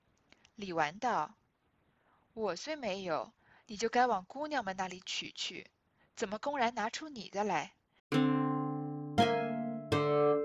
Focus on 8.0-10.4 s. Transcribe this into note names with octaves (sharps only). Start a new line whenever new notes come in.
D3 C4
A#3 E5 G#5 C6
D3 C5